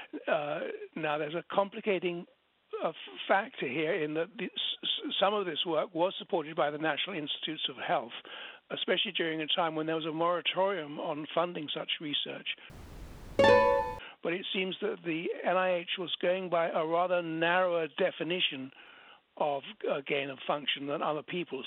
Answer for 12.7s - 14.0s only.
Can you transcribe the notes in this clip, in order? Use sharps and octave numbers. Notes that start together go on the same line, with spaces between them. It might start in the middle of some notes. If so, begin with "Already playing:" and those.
B4 C#5 A5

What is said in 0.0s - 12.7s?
Uh, now, there's a complicating uh, factor here in that this, some of this work was supported by the National Institutes of Health, especially during a time when there was a moratorium on funding such research.